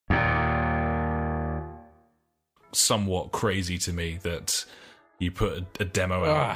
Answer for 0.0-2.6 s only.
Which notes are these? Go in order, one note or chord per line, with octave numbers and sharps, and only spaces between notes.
D#2 A#2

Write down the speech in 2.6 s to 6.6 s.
somewhat crazy to me. That you put a, a demo out, Ah.